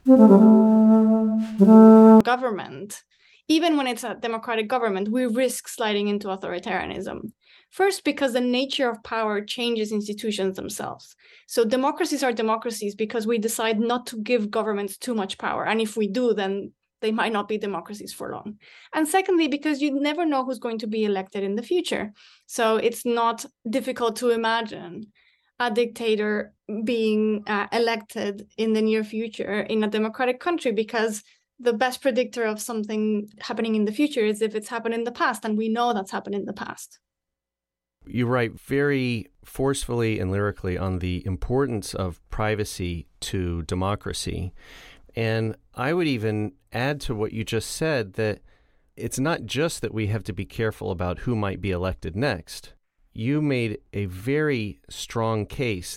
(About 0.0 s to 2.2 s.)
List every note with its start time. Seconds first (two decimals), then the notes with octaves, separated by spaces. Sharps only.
0.07 C4
0.18 A3
0.29 G3
0.39 A3
1.59 G3
1.66 A3